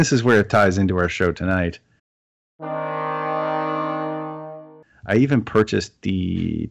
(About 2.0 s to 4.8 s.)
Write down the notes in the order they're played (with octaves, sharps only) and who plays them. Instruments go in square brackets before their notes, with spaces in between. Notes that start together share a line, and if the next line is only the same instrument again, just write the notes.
[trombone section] D#3 [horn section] C4 D4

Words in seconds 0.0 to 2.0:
this is where it ties into our show tonight,